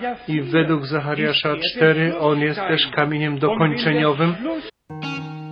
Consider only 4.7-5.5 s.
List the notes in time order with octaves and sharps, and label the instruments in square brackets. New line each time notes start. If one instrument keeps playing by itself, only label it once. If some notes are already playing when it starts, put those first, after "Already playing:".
[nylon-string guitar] D#3
[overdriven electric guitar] C#4
[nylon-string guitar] D#3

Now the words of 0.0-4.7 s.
i według Zachariasza 4 on jest też kamieniem dokończeniowym,